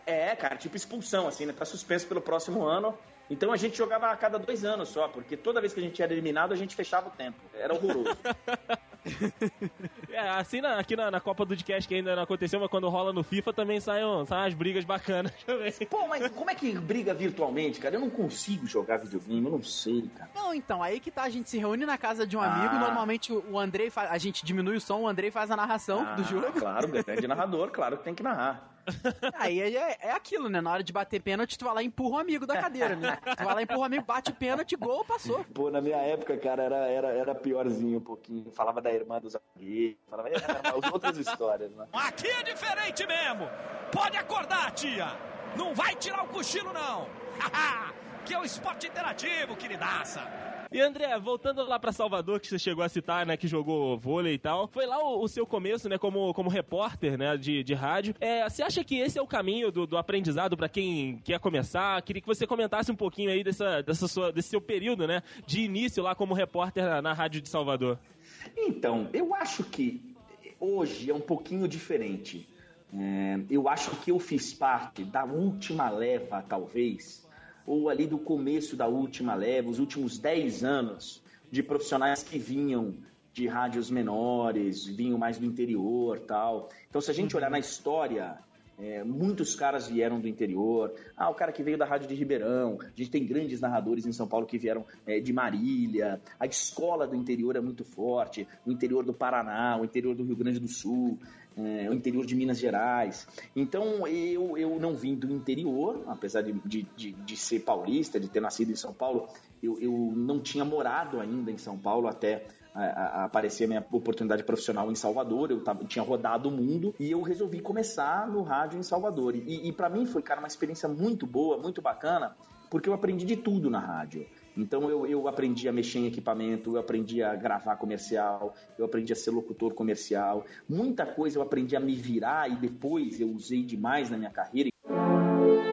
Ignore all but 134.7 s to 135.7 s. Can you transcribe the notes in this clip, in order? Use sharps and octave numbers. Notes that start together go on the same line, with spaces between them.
F3 A3 C#4
A4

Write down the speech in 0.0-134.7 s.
é, cara, tipo expulsão, assim, né? Tá suspenso pelo próximo ano. Então a gente jogava a cada dois anos só, porque toda vez que a gente era eliminado, a gente fechava o tempo. Era horroroso. é, assim na, aqui na, na, Copa do Podcast que ainda não aconteceu, mas quando rola no FIFA também saem, saem umas brigas bacanas também. Pô, mas como é que briga virtualmente, cara? Eu não consigo jogar videogame, eu não sei, cara. Não, então, aí que tá, a gente se reúne na casa de um ah. amigo, normalmente o Andrei faz, a gente diminui o som, o Andrei faz a narração ah, do jogo. Claro, depende de narrador, claro que tem que narrar. Aí é, é, aquilo, né? Na hora de bater pênalti, tu vai lá e empurra o um amigo da cadeira, né? Tu vai lá e empurra o um amigo, bate pênalti, gol, passou. Pô, na minha época, cara, era, era, era piorzinho um pouquinho. Falava da irmã dos amigos, falava as outras histórias, né? Aqui é diferente mesmo! Pode acordar, tia! Não vai tirar o cochilo, não! que é o esporte interativo, queridaça! E André, voltando lá para Salvador, que você chegou a citar, né, que jogou vôlei e tal, foi lá o, o seu começo, né, como, como repórter, né, de, de rádio. É, você acha que esse é o caminho do, do aprendizado para quem quer começar? Queria que você comentasse um pouquinho aí dessa, dessa sua, desse seu período, né, de início lá como repórter na, na rádio de Salvador. Então, eu acho que hoje é um pouquinho diferente. É, eu acho que eu fiz parte da última leva, talvez, ou ali do começo da última leva, os últimos 10 anos de profissionais que vinham de rádios menores, vinham mais do interior tal. Então, se a gente olhar na história é, muitos caras vieram do interior. Ah, o cara que veio da Rádio de Ribeirão. A gente tem grandes narradores em São Paulo que vieram é, de Marília. A escola do interior é muito forte. O interior do Paraná, o interior do Rio Grande do Sul, é, o interior de Minas Gerais. Então eu, eu não vim do interior, apesar de, de, de, de ser paulista, de ter nascido em São Paulo. Eu, eu não tinha morado ainda em São Paulo até a, aparecer a minha oportunidade profissional em Salvador, eu tava, tinha rodado o mundo e eu resolvi começar no rádio em Salvador. E, e para mim foi, cara, uma experiência muito boa, muito bacana, porque eu aprendi de tudo na rádio. Então eu, eu aprendi a mexer em equipamento, eu aprendi a gravar comercial, eu aprendi a ser locutor comercial. Muita coisa eu aprendi a me virar e depois eu usei demais na minha carreira